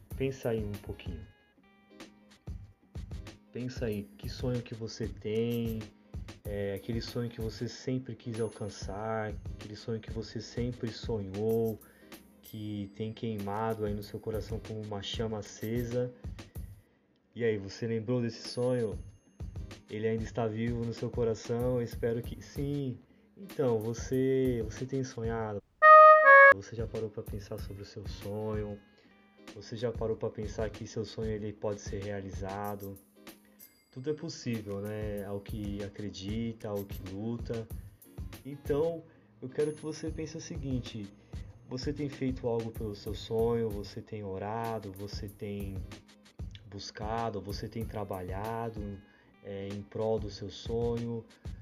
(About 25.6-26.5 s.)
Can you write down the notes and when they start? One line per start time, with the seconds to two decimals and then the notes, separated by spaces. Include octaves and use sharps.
25.83 D#5
26.25 C#5